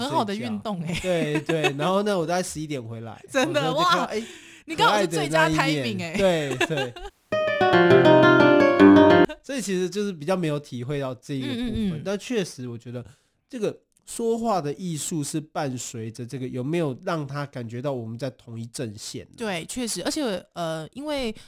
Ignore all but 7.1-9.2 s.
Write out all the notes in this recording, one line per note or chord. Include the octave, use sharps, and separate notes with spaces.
D#5
D5
F#4
F3
C3
D#4
F4
D4
C#5
G2
D#4
F3